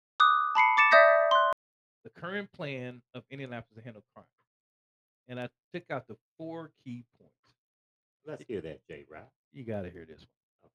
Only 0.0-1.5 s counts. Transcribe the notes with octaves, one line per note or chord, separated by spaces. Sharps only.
D6 D#6 F#6
A5 B5 C7 C#7
D6 A6 C#7 E7
D5 E5 D#6 G6 A#6 B6
C6 F#6